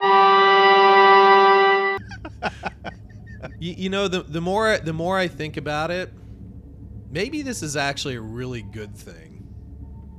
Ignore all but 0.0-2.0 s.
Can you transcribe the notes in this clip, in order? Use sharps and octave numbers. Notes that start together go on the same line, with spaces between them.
G4 B5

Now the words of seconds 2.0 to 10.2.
You, you know, the the more the more I think about it, maybe this is actually a really good thing.